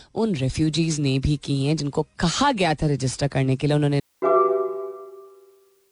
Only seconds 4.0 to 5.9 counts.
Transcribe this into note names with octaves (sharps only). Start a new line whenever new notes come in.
F#4 G4 B4 E5 G#5 D6